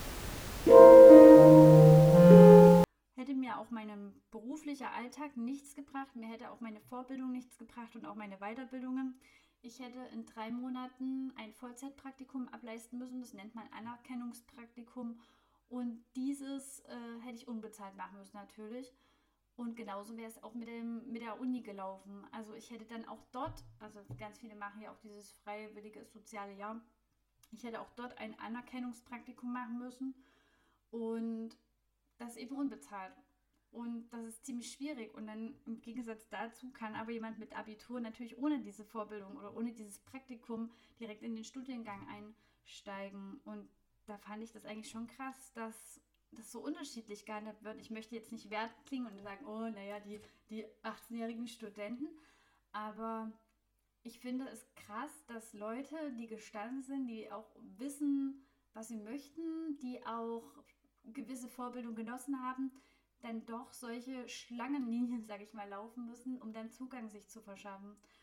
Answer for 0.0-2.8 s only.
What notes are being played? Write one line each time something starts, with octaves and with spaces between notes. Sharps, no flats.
E4 A#4 C5
D#4
D#3
F3
G#4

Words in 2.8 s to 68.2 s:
hätte mir auch mein beruflicher Alltag nichts gebracht, mir hätte auch meine Vorbildung nichts gebracht und auch meine Weiterbildungen. Ich hätte in drei Monaten ein Vollzeitpraktikum ableisten müssen, das nennt man Anerkennungspraktikum. Und dieses äh, hätte ich unbezahlt machen müssen natürlich. Und genauso wäre es auch mit, dem, mit der Uni gelaufen. Also ich hätte dann auch dort, also ganz viele machen ja auch dieses freiwillige soziale Jahr, ich hätte auch dort ein Anerkennungspraktikum machen müssen und das eben unbezahlt. Und das ist ziemlich schwierig. Und dann im Gegensatz dazu kann aber jemand mit Abitur natürlich ohne diese Vorbildung oder ohne dieses Praktikum direkt in den Studiengang einsteigen. Und da fand ich das eigentlich schon krass, dass das so unterschiedlich gehandhabt wird. Ich möchte jetzt nicht wert klingen und sagen, oh, naja, die, die 18-jährigen Studenten. Aber ich finde es krass, dass Leute, die gestanden sind, die auch wissen, was sie möchten, die auch gewisse Vorbildung genossen haben, dann doch solche Schlangenlinien, sage ich mal, laufen müssen, um dann Zugang sich zu verschaffen.